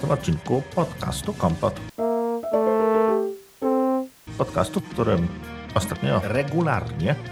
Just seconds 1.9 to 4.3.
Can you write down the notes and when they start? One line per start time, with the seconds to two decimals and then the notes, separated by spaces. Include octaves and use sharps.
1.99 A#3 E5
2.43 E5
2.53 A3 D5
2.66 C5
2.79 A#4
2.94 A#4
3.08 G4
3.62 C4 A4